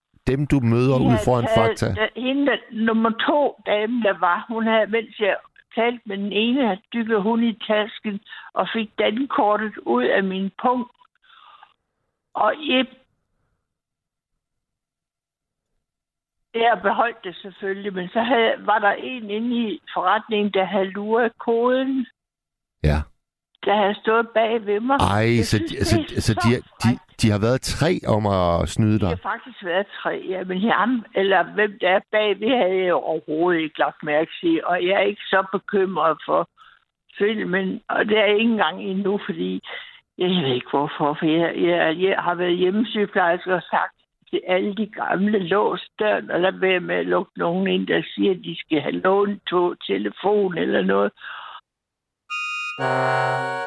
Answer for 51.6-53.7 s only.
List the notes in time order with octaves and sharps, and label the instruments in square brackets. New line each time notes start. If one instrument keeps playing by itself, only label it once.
[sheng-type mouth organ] D#6 F6
[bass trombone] C3 [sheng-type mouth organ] A#4 C#5 F#5